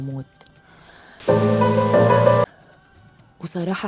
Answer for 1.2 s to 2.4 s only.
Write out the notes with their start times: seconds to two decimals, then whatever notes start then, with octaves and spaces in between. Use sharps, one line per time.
1.28 A2 E3 G#3 C5 D5
1.61 B4
1.77 C5
1.93 A#2 F3 G#3 C5 D5
2.10 B4 C#5
2.26 C5 D5